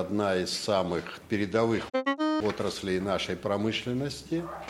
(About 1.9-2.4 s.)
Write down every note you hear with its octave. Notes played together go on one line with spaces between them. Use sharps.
C4
C#4
D#4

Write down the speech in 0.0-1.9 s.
одна из самых передовых